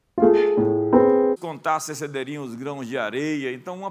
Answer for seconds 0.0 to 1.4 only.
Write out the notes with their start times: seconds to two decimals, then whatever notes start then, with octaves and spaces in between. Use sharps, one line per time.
0.18 F4
0.22 A3 G#4
0.57 A2
0.93 C4 G#4 B4